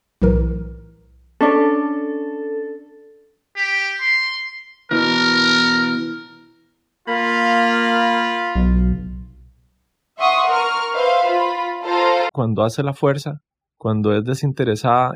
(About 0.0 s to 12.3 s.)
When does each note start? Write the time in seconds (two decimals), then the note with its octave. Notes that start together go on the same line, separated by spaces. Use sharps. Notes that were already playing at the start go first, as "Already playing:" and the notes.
0.22 B1 A2 E3 A#4
1.41 C#4 D4 A4 D5
3.56 G4
4.00 C6
4.91 B2 E3 A#4
7.08 A#3 F4 B5
8.55 B1
10.19 E5 F#5 C6 C#6 D#6
10.48 A#4 C#6 F6
10.95 B4 C5 E5 F5 C6
11.26 F4 B5
11.85 F4 A4 C5 F5 A#5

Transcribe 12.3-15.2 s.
cuando hace la fuerza, cuando es desinteresada